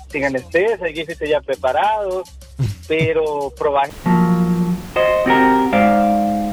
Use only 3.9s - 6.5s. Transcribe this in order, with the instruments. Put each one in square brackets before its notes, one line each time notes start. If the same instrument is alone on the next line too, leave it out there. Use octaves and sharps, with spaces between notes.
[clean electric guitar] F3 F#3 A#3
F#4 C5 D#5
C4 F#4 G4 A#4
G#2 C5 D5 F5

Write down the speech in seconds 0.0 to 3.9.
sin anestesia, hay giftes ya preparados, pero probás